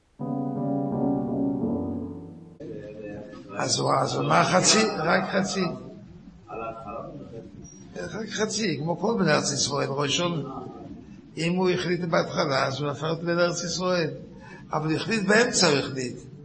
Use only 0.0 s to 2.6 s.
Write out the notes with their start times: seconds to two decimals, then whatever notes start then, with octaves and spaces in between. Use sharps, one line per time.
0.19 C#3 G3 B3
0.55 C#3 G3 B3
0.90 C#2 B2 G3 C#4 F#4
1.26 C#2 B2 G3 C#4 F#4
1.61 F#2 E3 B3 D4 A4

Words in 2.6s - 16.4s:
אז הוא אמר חצי, רק חצי. רק חצי, כמו כל בני ארץ ישראל, ראשון, אם הוא החליט בהתחלה, אז הוא הפך להיות בן ארץ ישראל. אבל החליט באמצע, הוא החליט.